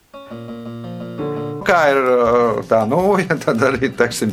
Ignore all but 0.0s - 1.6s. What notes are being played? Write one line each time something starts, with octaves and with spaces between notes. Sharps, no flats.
C#4
A#2
A#2
A#2
F3
A#2
D3 C#4
A#2